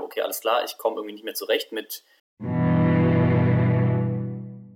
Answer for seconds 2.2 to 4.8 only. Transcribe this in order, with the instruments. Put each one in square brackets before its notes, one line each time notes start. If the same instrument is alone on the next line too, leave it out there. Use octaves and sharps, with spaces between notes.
[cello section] G2 B2 E3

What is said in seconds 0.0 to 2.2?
habe, okay, alles klar, ich komme irgendwie nicht mehr zurecht mit